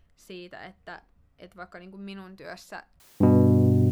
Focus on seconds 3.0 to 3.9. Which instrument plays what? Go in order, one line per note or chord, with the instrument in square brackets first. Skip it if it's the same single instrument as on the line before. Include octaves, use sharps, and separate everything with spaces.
[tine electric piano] G2 B2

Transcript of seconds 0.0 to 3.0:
siitä, että, että vaikka niin kuin minun työssä